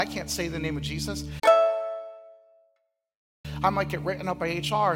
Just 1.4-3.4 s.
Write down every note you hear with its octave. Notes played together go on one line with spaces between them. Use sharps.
A4 C#5 E5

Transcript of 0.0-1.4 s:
I can't say the name of Jesus.